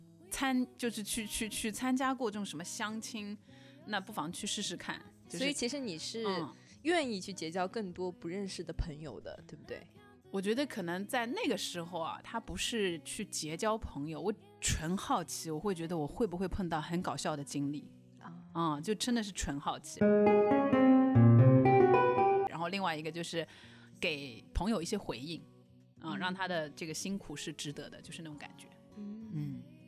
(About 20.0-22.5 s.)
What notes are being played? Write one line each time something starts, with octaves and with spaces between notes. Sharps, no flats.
G#3
G#4
C#4
C4
A#2
C3
G4
F#4
B4
G4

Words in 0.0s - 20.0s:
参就是去去去参加过这种什么相亲，那不妨去试试看。就是、所以其实你是嗯愿意去结交更多不认识的朋友的，对不对？我觉得可能在那个时候啊，他不是去结交朋友，我纯好奇，我会觉得我会不会碰到很搞笑的经历啊嗯，就真的是纯好奇。